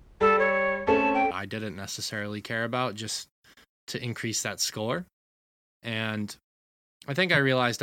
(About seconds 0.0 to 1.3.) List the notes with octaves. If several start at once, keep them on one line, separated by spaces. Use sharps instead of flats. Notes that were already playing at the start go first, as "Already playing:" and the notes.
G3 A4
C#5
A3 C4 C#4 A5
G5